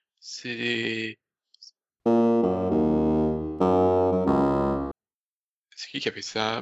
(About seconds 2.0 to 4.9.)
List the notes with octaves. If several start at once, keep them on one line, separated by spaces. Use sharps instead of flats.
A#2
F#2
D#2
F#2
F#2
C#2